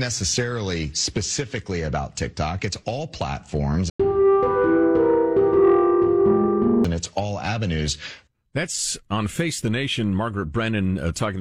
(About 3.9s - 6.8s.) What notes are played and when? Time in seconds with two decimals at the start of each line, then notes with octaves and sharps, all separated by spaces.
4.00 G4
4.43 B4
4.64 E4
4.95 A#4
5.37 G4
5.53 F4
6.02 G4
6.26 G#3
6.62 A#3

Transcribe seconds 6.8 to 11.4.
and it's all avenues. That's on Face the Nation. Margaret Brennan uh, talking